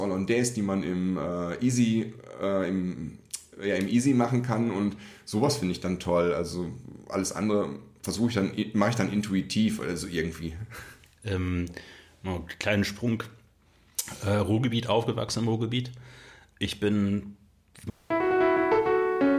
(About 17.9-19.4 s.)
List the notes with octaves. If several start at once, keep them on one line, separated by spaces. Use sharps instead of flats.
E4
F#4
F#4
E4
E4
A4
F#4
C#4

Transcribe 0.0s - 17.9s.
Hollandaise, die man im äh, Easy, äh, im, ja, im Easy machen kann und sowas finde ich dann toll. Also alles andere versuche ich dann, mache ich dann intuitiv, also irgendwie. Ähm, kleinen Sprung. Äh, Ruhrgebiet, aufgewachsen im Ruhrgebiet. Ich bin, wie